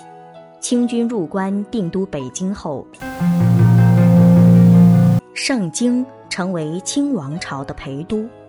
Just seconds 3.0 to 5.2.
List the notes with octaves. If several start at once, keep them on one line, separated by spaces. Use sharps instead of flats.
C4
F3
A#2
A#2
C4
F3
A#2
A#2
A#3
F3
D3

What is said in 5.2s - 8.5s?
盛京成为清王朝的陪都。